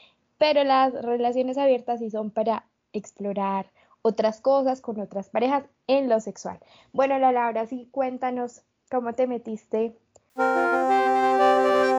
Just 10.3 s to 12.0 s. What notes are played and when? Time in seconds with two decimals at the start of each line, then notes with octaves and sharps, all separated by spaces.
10.38 C4 A#4
10.55 F4
10.72 C4
10.89 G4 C5
11.06 C4
11.14 C5
11.22 G4
11.39 C4 D5
11.57 G4
11.64 D5
11.73 C4
11.82 G5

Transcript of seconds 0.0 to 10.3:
Pero las relaciones abiertas sí son para explorar otras cosas con otras parejas en lo sexual. Bueno, ahora sí cuéntanos cómo te metiste